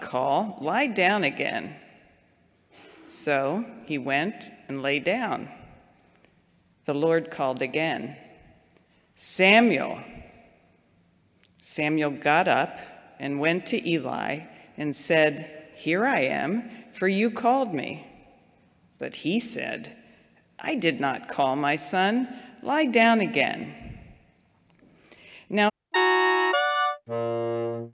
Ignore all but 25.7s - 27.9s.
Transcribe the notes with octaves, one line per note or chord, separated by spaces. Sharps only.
E4 F#4 G#5 A#5
D5 F#5
A#2